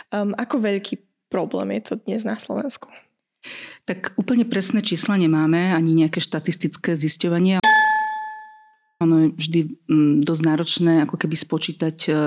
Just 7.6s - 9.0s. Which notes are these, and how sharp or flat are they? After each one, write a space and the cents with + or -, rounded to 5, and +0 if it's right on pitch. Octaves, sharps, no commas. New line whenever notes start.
A5 -30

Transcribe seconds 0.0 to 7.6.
Um, ako veľký problém je to dnes na Slovensku? Tak úplne presné čísla nemáme, ani nejaké štatistické zisťovanie.